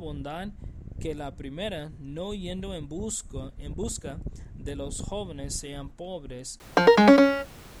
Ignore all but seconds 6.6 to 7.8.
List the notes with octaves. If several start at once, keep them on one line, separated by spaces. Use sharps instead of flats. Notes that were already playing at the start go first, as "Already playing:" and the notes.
F3
A#4
G#3
C#4
C#4